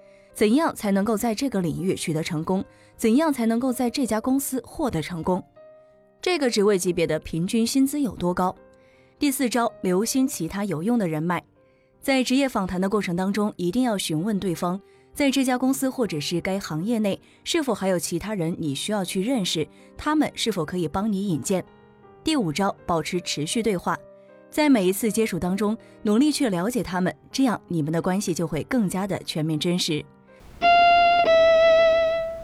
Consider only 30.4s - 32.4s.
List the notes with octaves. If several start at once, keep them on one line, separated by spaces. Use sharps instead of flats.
F5
E5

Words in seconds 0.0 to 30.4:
怎样才能够在这个领域取得成功？怎样才能够在这家公司获得成功？这个职位级别的平均薪资有多高？第四招，留心其他有用的人脉。在职业访谈的过程当中，一定要询问对方。在这家公司或者是该行业内，是否还有其他人你需要去认识？他们是否可以帮你引荐？第五招，保持持续对话，在每一次接触当中，努力去了解他们，这样你们的关系就会更加的全面真实。